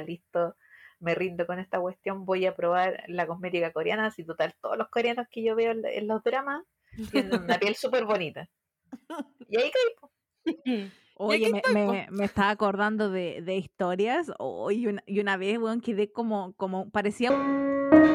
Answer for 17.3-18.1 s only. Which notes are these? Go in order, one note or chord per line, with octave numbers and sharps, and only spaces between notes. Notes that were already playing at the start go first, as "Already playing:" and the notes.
Already playing: C#4
D#4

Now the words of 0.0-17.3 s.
listo, me rindo con esta cuestión, voy a probar la cosmética coreana, así total, todos los coreanos que yo veo en, en los dramas tienen una piel súper bonita. Y ahí caí. Oye, me, me, me estaba acordando de, de historias. Oh, y, una, y una vez, weón, quedé como, como, parecía